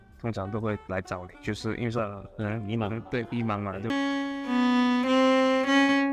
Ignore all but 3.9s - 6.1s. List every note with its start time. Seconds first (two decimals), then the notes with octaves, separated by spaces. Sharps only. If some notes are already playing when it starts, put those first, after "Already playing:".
Already playing: C#4
4.47 B3
5.07 C4
5.67 C#4